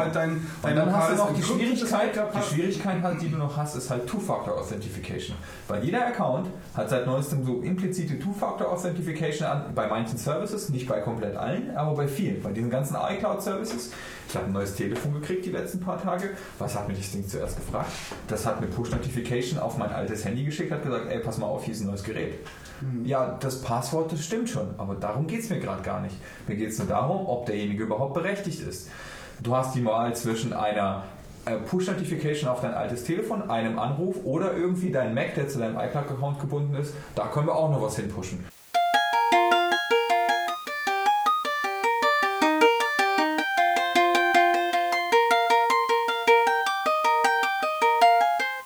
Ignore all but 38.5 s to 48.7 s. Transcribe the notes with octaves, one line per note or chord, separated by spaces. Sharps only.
F5
G#5
A#4
F4
F5
G#5
A#4
F4
G#5
D#6
D5
G4
G#5
D#6
D5
G4
A#4
D5
G4
D#4
A#4
D5
G4
D#4
G5
F4
C5
F4
G5
F4
C5
F4
C6
A#4
F5
A#4
C6
A#4
F5
A#4
G5
D6
D#5
A#4
G5
D6
D#5
A#4
F5
G#5
C5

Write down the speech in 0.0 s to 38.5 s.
halt dein, dein Und dann hast du noch die Schwierigkeit, die. Schwierigkeit halt, die du noch hast, ist halt Two-Factor Authentification. Weil jeder Account hat seit neuestem so implizite Two-Factor Authentification an, bei manchen Services, nicht bei komplett allen, aber bei vielen. Bei diesen ganzen iCloud-Services. Ich habe ein neues Telefon gekriegt die letzten paar Tage. Was hat mir das Ding zuerst gefragt? Das hat eine Push-Notification auf mein altes Handy geschickt, hat gesagt, ey, pass mal auf, hier ist ein neues Gerät. Ja, das Passwort, das stimmt schon, aber darum geht es mir gerade gar nicht. Mir geht es nur darum, ob derjenige überhaupt berechtigt ist. Du hast die Wahl zwischen einer äh, Push-Notification auf dein altes Telefon, einem Anruf oder irgendwie dein Mac, der zu deinem iCloud-Account gebunden ist. Da können wir auch noch was hinpushen.